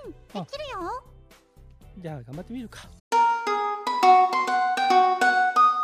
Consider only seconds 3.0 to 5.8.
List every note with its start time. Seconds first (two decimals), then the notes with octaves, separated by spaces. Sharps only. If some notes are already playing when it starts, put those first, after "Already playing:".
3.12 A#4
3.47 G#4
3.87 B5
4.03 F#4
4.33 C6
4.47 F#5
4.77 G5
4.90 F#4
5.21 F#5
5.56 D#6